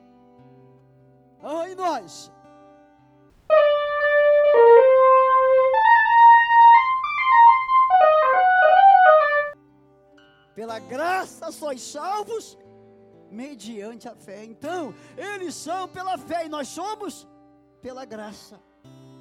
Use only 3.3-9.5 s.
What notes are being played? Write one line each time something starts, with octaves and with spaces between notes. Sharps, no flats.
D#5
D5
D5
D5
A#4
A#4
C5
A5
A#5
A5
A#5
A#5
A#5
A#5
C6
D6
C6
A#5
C6
C6
F#5
D#5
D#5
C5
F#5
F#5
D#5
F#5
G5
F#5
D#5
D5